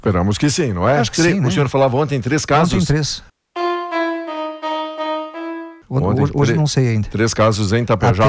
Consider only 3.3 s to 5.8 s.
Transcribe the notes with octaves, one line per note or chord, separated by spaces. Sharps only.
F4
E4
D#4
D#4
D#4
E4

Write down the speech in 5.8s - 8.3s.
Ontem, hoje, hoje não sei ainda. Três casos em Tapejara.